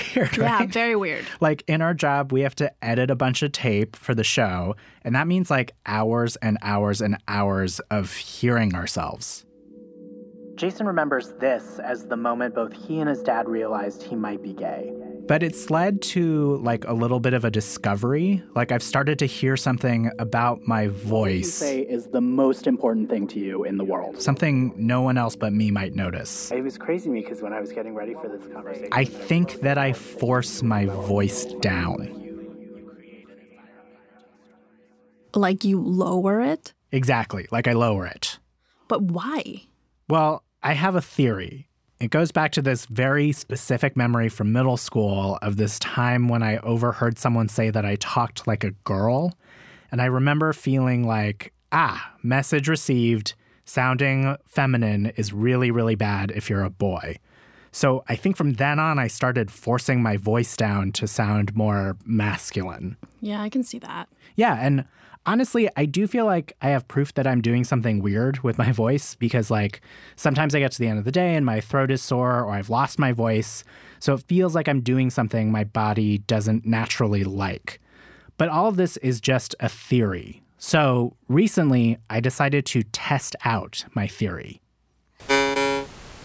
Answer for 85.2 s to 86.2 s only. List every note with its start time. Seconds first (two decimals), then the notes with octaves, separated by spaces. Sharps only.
85.29 C#3
85.55 C#3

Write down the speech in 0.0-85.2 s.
weird, yeah, right? very weird. like in our job, we have to edit a bunch of tape for the show, and that means like hours and hours and hours of hearing ourselves. Jason remembers this as the moment both he and his dad realized he might be gay. But it's led to like a little bit of a discovery. Like I've started to hear something about my voice. say is the most important thing to you in the world. Something no one else but me might notice. It was crazy to me because when I was getting ready for this conversation, I think that I force my voice down. Like you lower it? Exactly, like I lower it. But why? Well, I have a theory. It goes back to this very specific memory from middle school of this time when I overheard someone say that I talked like a girl. And I remember feeling like, ah, message received, sounding feminine is really, really bad if you're a boy. So I think from then on, I started forcing my voice down to sound more masculine. Yeah, I can see that. Yeah, and honestly, I do feel like I have proof that I'm doing something weird with my voice because, like, sometimes I get to the end of the day and my throat is sore or I've lost my voice. So it feels like I'm doing something my body doesn't naturally like. But all of this is just a theory. So recently, I decided to test out my theory.